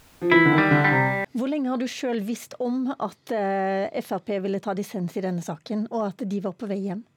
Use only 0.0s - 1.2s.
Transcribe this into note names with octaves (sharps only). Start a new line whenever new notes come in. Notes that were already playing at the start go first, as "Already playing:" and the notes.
F3
E3 E4
D3
D#3
G3
D3
G3
C3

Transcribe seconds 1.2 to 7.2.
Hvor lenge har du sjøl visst om at eh, Frp ville ta dissens i denne saken, og at de var på vei hjem?